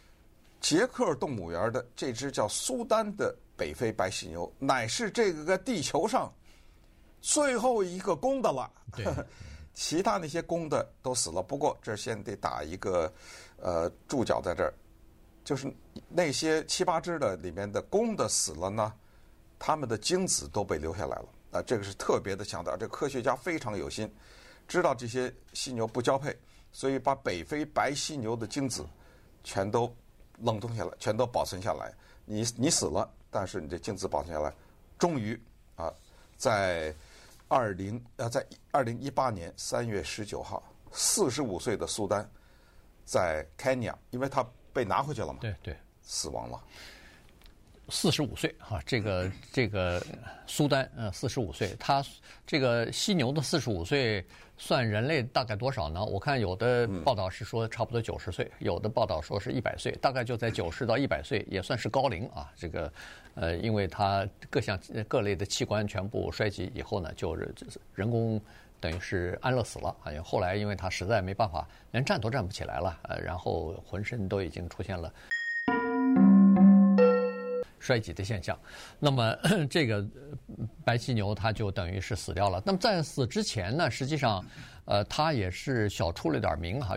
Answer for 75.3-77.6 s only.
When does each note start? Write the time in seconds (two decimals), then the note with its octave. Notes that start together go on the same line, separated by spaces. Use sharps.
75.31 A#6
75.68 C4
76.16 G3
76.56 G3
76.98 B4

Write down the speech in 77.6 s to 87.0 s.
衰竭的现象。那么这个白犀牛它就等于是死掉了。那么在死之前呢，实际上，呃，它也是小出了点名哈。